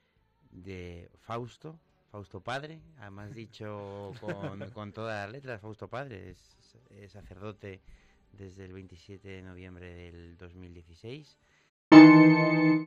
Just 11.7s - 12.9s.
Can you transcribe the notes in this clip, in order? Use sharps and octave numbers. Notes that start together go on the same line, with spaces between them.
D#3 E3 D#4 A5 C6 C#7